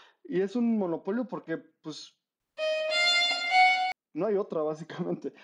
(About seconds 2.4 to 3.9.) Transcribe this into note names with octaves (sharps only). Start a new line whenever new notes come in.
D#5
F5
F#5